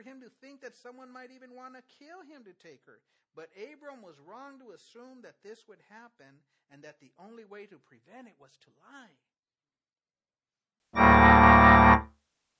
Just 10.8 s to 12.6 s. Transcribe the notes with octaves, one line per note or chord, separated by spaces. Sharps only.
D2 A2 G3 A#3 D6 A#6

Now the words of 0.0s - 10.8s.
him to think that someone might even want to kill him to take her. But Abram was wrong to assume that this would happen and that the only way to prevent it was to lie.